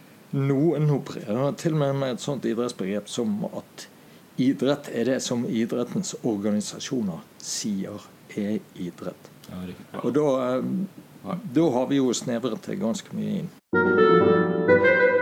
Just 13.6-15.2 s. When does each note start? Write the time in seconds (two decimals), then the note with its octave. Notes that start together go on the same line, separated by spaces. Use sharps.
13.73 F#3 A#4
13.85 G3
13.97 F#3 A4
14.09 F3
14.21 G3
14.68 G3 B4
14.84 C5
14.99 B4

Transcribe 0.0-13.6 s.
noen opererer til og med med et sånt idrettsbegrep som at idrett er det som idrettens organisasjoner sier er idrett. Og da, eh, da har vi jo snevret det ganske mye inn.